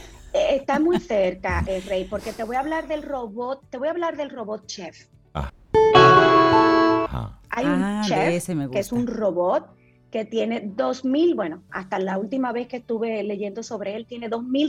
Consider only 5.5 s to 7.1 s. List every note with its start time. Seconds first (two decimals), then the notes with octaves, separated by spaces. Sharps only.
5.75 A4
5.95 C3 E3 C#4 F#4 E5 G#5
6.16 E4 G4 G#4 C#6
6.51 A#2 A4 A5